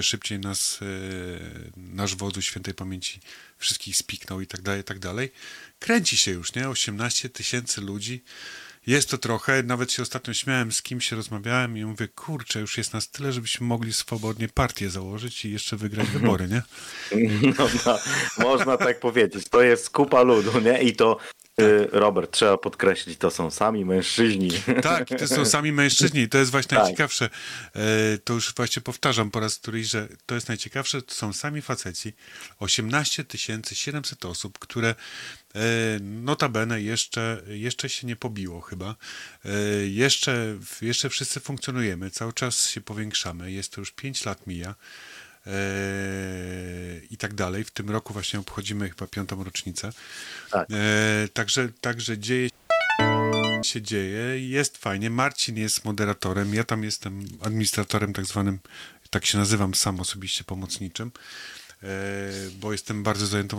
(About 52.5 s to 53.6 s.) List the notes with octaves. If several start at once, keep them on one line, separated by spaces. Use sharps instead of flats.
E5
F#5
A5
A2 A3 D4 B5
D6
B5